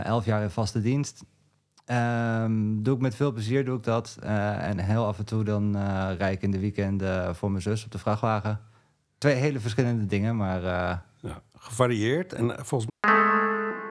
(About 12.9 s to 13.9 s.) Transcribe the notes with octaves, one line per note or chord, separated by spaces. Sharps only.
G#3 A3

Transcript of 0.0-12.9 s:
11 jaar in vaste dienst. Ehm, doe ik met veel plezier doe ik dat. En heel af en toe dan rijd ik in de weekenden voor mijn zus op de vrachtwagen. Twee hele verschillende dingen, maar gevarieerd. En volgens